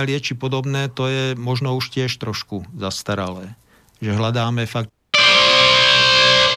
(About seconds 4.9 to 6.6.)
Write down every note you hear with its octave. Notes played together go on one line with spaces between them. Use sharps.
C5 D5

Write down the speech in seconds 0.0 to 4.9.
lieči podobné, to je možno už tiež trošku zastaralé. Že hľadáme fakt